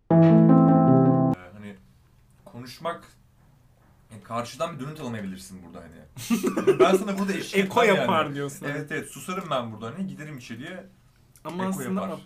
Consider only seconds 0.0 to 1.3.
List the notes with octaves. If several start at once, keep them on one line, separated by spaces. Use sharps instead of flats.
E3
A3
C4
C4
C3
C4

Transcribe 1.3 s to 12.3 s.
hani konuşmak yani karşıdan bir dönüt alamayabilirsin burada hani. ben sana burada eşlik Eko etmem yapar yani. diyorsun. Evet evet susarım ben burada hani giderim içeriye. Ama eko aslında yapar.